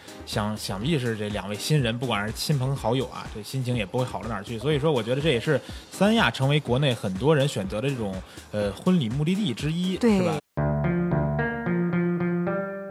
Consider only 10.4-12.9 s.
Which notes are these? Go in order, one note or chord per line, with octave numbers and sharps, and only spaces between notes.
D2
F3
D2
A#3
F3
F3
F3
G3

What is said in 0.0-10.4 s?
想想必是这两位新人，不管是亲朋好友啊，这心情也不会好到哪儿去。所以说，我觉得这也是三亚成为国内很多人选择的这种呃婚礼目的地之一，对是吧？